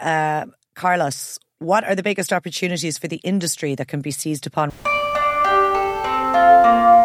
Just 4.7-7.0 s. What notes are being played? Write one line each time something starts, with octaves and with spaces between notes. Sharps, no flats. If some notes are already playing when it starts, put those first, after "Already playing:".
D5
D4
G4
A4
C4
F4
A#3